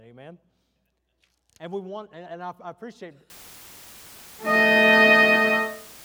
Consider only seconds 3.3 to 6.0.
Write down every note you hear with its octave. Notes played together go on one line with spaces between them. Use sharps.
A3 D#5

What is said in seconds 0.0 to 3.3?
Amen? And we want, and I, appreciate